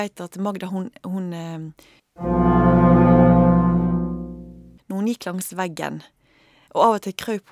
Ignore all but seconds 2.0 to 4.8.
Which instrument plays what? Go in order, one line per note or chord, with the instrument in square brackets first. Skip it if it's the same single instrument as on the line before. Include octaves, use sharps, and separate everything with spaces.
[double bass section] B1 F3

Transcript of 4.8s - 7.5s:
når hun gikk langs veggen, og av og til krøp